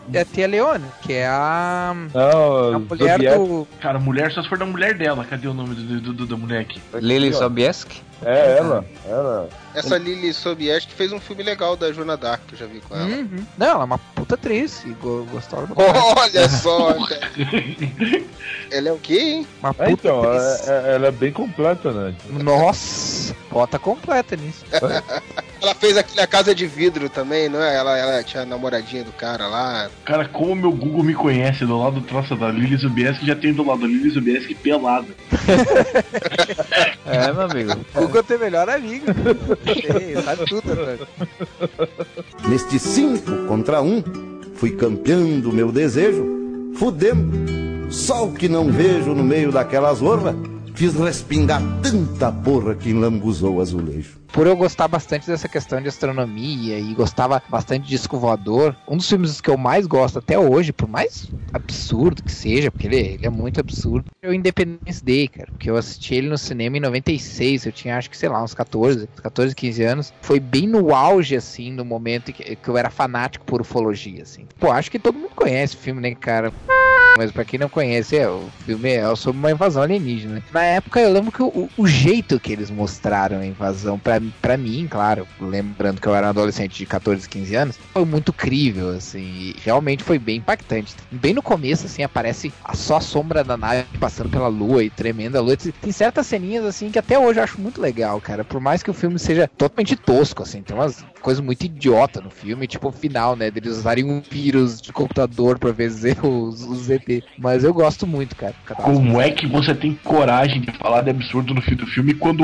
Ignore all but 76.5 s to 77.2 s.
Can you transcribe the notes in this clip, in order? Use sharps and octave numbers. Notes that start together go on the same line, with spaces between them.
C5
B4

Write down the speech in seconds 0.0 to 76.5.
É a Tia Leone, que é a, Não, a mulher do. Cara, mulher só se for da mulher dela. Cadê o nome do, do, do- da mulher aqui? Lily Sobieski. É ela, ela. Essa Lily Sobieski fez um filme legal da Joana Dark, que eu já vi com ela. Uhum. Não, ela é uma puta atriz e go gostava do Olha só, cara. Ela é o quê, hein? Uma É, puta então, atriz. é- é- ela é bem completa, né? Nossa, bota completa nisso. Ela fez aquele A Casa de Vidro também, não é? Ela, ela tinha a namoradinha do cara lá. Cara, como meu Google me conhece do lado do troço da Lili Zubieski, já tem do lado da Lili Zubieski pelada. É, meu amigo. O Google é teu melhor amigo. Ei, sabe tudo, velho. Neste cinco contra um, fui campeando meu desejo, fudendo. Só o que não vejo no meio daquelas horras, fiz respingar tanta porra que enlambuzou o azulejo. Por eu gostar bastante dessa questão de astronomia e gostava bastante de disco voador, um dos filmes que eu mais gosto até hoje, por mais absurdo que seja, porque ele, ele é muito absurdo, é o Independence Day, cara. Porque eu assisti ele no cinema em 96, eu tinha acho que, sei lá, uns 14, 14, 15 anos. Foi bem no auge, assim, no momento que, que eu era fanático por ufologia, assim. Pô, acho que todo mundo conhece o filme, né, cara?